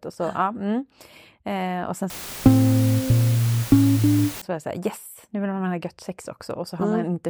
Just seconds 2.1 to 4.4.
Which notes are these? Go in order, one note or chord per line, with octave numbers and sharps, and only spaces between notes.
A2 C4
A#2
A2 C#4
D4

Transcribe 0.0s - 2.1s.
och så. Ja, mm. eh, och sen